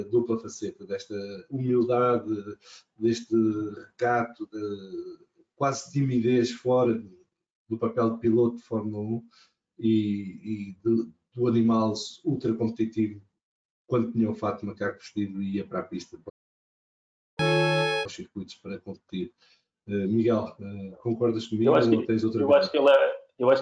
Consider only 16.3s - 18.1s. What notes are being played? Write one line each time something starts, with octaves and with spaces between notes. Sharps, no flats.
D#3 F4 A4 C#5 G#5